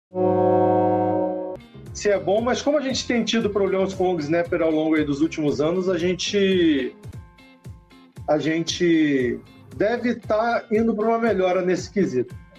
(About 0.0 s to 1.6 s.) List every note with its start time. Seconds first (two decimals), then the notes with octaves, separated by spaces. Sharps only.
0.14 G#2 F#3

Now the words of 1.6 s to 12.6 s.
se é bom. Mas como a gente tem tido problemas com o long snapper ao longo dos últimos anos, a gente a gente deve estar tá indo para uma melhora nesse quesito.